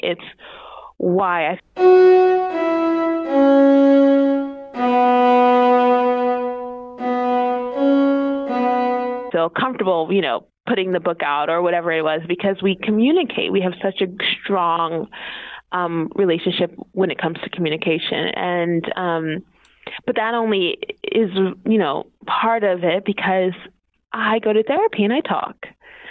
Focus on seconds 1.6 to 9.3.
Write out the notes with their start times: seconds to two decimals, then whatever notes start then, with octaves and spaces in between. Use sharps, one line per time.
1.77 F#4
2.51 E4
3.26 C#4
4.75 B3
6.99 B3
7.73 C#4
8.48 B3